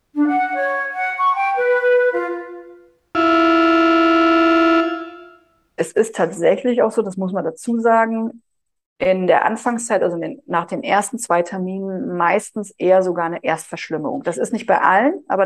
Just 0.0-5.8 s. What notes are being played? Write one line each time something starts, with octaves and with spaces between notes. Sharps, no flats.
D4
F#5
C#5
F#5
C#6
G5
B4
F4
E4 F4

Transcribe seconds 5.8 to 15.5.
es ist tatsächlich auch so, das muss man dazu sagen, in der Anfangszeit, also den, nach den ersten zwei Terminen, meistens eher sogar eine Erstverschlimmerung. Das ist nicht bei allen, aber